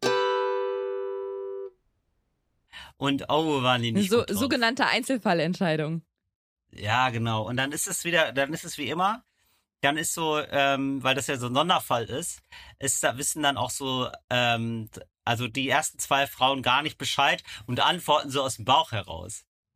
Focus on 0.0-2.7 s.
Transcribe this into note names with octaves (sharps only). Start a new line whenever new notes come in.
G4 A4 B4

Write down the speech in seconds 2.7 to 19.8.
Und oh, waren die nicht So, gut drauf. sogenannte Einzelfallentscheidung. Ja, genau. Und dann ist es wieder, dann ist es wie immer. Dann ist so, ähm, weil das ja so ein Sonderfall ist, ist da wissen dann auch so, ähm, also die ersten zwei Frauen gar nicht Bescheid und antworten so aus dem Bauch heraus.